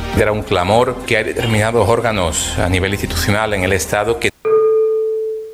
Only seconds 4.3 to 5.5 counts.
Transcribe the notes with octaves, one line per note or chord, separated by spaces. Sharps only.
A4